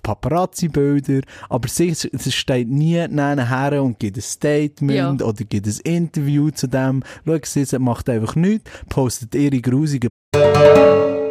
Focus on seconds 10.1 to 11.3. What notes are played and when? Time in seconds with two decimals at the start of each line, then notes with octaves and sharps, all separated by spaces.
10.34 D3
10.44 A#3
10.55 D3
10.65 D#4
10.75 C#4